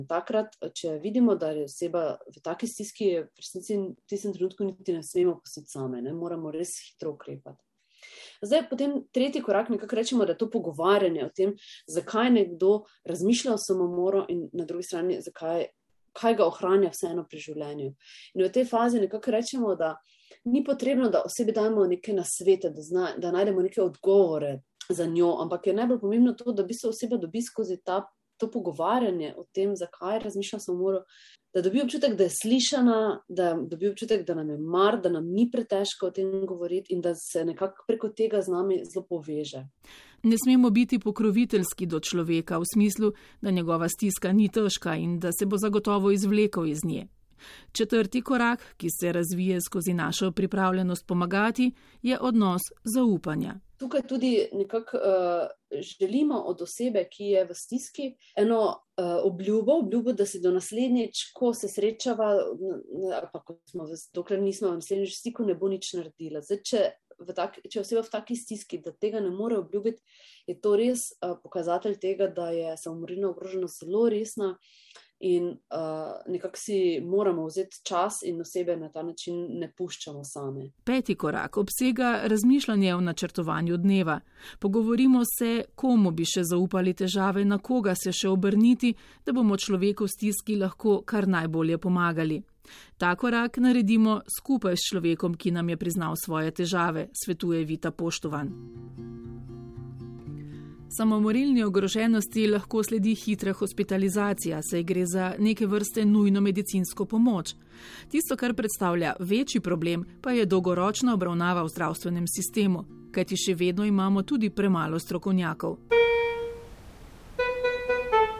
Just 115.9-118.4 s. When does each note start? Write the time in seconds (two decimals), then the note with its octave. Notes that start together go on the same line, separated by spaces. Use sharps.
115.92 A#4
117.39 B4
117.64 B4
117.89 B4
118.13 A4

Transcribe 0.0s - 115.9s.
In takrat, če vidimo, da je oseba v taki stiski, v resnici v tistem trenutku niti ne smemo pustiti same, ne moramo res hitro ukrepati. Zdaj, potem tretji korak, nekako rečemo, da je to pogovarjanje o tem, zakaj nekdo razmišlja o samomoru in na drugi strani, zakaj kaj ga ohranja vseeno pri življenju. In v tej fazi nekako rečemo, da ni potrebno, da osebi dajemo neke nasvete, da, zna, da najdemo neke odgovore za njo, ampak je najbolj pomembno to, da bi se oseba dobi skozi ta to pogovarjanje o tem, zakaj razmišlja samomor, da dobi občutek, da je slišana, da dobi občutek, da nam je mar, da nam ni pretežko o tem govoriti in da se nekako preko tega z nami zelo poveže. Ne smemo biti pokroviteljski do človeka v smislu, da njegova stiska ni težka in da se bo zagotovo izvlekel iz nje. Četrti korak, ki se razvije skozi našo pripravljenost pomagati, je odnos zaupanja tukaj tudi nekako uh, želimo od osebe, ki je v stiski, eno uh, obljubo, obljubo, da se do naslednjič, ko se srečava, ali pa ko smo, dokler nismo v naslednjič stiku, ne bo nič naredila. Zdaj, če, tak, če oseba v taki stiski, da tega ne more obljubiti, je to res uh, pokazatelj tega, da je samomorilna ogroženost zelo resna in uh, nekako si moramo vzeti čas in osebe na ta način ne puščamo same. Peti korak obsega razmišljanje o načrtovanju dneva. Pogovorimo se, komu bi še zaupali težave, na koga se še obrniti, da bomo človeku v stiski lahko kar najbolje pomagali. Ta korak naredimo skupaj s človekom, ki nam je priznal svoje težave, svetuje Vita Poštovan. Samomorilni ogroženosti lahko sledi hitra hospitalizacija, saj gre za neke vrste nujno medicinsko pomoč. Tisto, kar predstavlja večji problem, pa je dolgoročna obravnava v zdravstvenem sistemu, kajti še vedno imamo tudi premalo strokovnjakov.